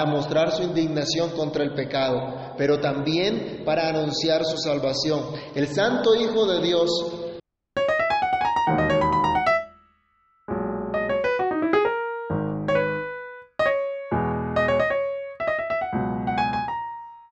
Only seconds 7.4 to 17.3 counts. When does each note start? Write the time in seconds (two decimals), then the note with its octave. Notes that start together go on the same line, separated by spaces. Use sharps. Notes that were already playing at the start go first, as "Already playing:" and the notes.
7.77 C#5
7.88 D#5
7.99 E5
8.10 G#5
8.22 F#5
8.33 F#5
8.41 G#5
8.45 A#5
8.56 A#5
8.67 E1 D#2 D#3 F#5
8.78 D#5
8.90 C#5
9.01 B5
9.12 B5
9.24 A#5
9.35 F#5
9.46 E5
10.48 B1 A#2 G#3
10.94 D#5
11.09 C#5
11.24 B4
11.39 F#4
11.51 D#4
11.62 E4
11.73 G#4
11.85 A#4
12.30 G#1 G#2 D#3
12.68 C#5
12.75 B4
13.59 D#5
13.66 C#5
14.11 E2 B2 G#3
14.56 D#5
14.68 C#5
14.80 D#5
14.90 C#5
15.40 E5
15.47 D#5
15.59 E5
15.70 E5
15.81 F#5
15.92 C#2 B2 F#3
16.27 F#5
16.38 G#5
16.53 G#5
16.68 A#5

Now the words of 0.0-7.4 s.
mostrar su indignación contra el pecado, pero también para anunciar su salvación. El Santo Hijo de Dios